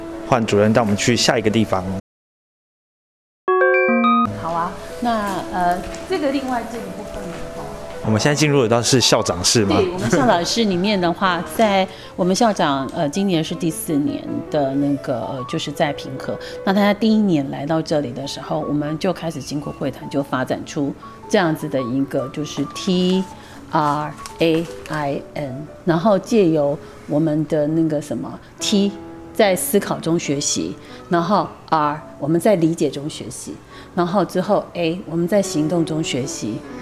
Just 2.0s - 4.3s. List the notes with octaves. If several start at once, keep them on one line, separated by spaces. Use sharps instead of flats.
F#4
C5
D7
A#3
D#6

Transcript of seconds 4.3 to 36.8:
好啊，那呃，这个另外这个部分的话，我们现在进入的到是校长室吗？对，我们校长室里面的话，在我们校长呃今年是第四年的那个就是在平和，那他第一年来到这里的时候，我们就开始经过会谈，就发展出 这样子的一个就是 T R A I N，然后借由 我们的那个什么 T。在思考中学习，然后 R 我们在理解中学习，然后之后 A 我们在行动中学习，